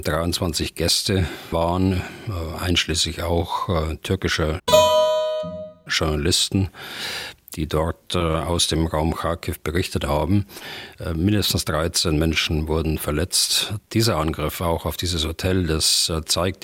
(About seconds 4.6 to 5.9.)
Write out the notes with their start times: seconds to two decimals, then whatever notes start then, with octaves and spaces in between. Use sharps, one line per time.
4.68 B4 D#5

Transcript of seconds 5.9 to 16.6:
Journalisten die dort äh, aus dem Raum Kharkiv berichtet haben. Äh, mindestens 13 Menschen wurden verletzt. Dieser Angriff auch auf dieses Hotel, das äh, zeigt